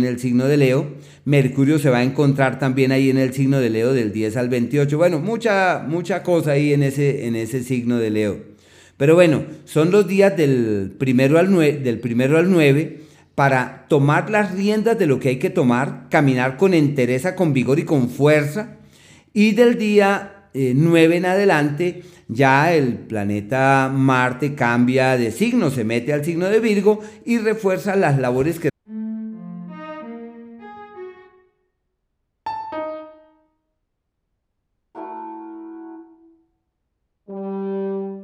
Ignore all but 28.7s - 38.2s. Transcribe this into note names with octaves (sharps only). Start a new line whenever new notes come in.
A3
F3
D#4
A#3
G#4
F#4
A5
D#4
A3 E4 F#4 A#4
G3